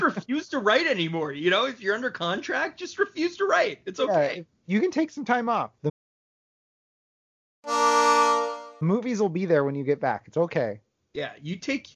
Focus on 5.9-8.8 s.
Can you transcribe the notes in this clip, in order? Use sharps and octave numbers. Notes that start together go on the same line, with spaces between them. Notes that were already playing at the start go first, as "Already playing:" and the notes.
A#3 D4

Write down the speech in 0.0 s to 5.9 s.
refuse to write anymore. You know, if you're under contract, just refuse to write. It's okay. Yeah, you can take some time off. The